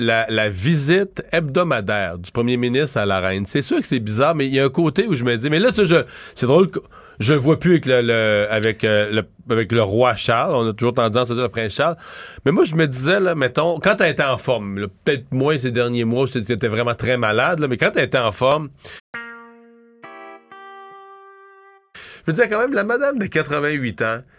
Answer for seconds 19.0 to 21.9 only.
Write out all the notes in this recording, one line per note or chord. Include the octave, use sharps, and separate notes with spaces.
A#3
E4 G4 C#5
G4